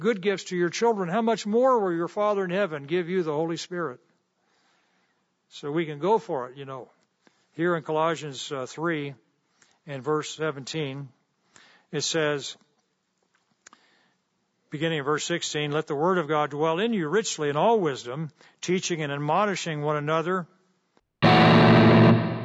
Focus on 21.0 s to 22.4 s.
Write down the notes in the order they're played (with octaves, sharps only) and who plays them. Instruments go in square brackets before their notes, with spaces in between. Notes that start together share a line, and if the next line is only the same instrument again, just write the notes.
[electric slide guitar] A#2 E3 F#3 A3 E4 F#5